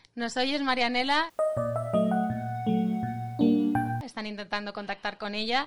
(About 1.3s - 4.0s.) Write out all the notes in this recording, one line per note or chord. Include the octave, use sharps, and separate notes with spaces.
D#5
A#2 D5
E5
F#3 A3 D#5
F#5
A#2
F#3 A3
A#2
G3 A#3 D4
A#2 G5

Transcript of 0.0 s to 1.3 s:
¿Nos oyes, Marianela?